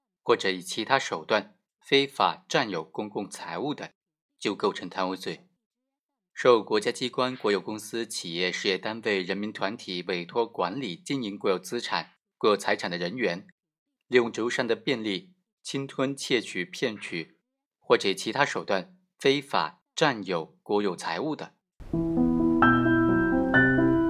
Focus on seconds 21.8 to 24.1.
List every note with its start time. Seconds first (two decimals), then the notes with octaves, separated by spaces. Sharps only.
21.93 E3
22.17 B3
22.40 E4
22.62 B2 E6 G6
22.85 E4
23.09 F#3
23.32 C4
23.54 C3 F#6 A6
23.78 E4